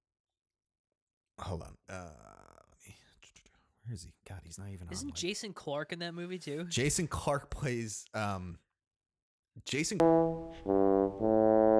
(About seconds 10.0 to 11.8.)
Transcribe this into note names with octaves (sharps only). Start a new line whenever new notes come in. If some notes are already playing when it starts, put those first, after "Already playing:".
Already playing: E3
G2
A2